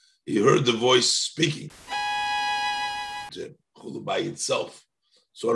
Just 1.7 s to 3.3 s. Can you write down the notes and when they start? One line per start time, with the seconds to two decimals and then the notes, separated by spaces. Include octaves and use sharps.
1.88 G#5 B5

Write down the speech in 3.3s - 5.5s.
to him, Chulu by itself, sort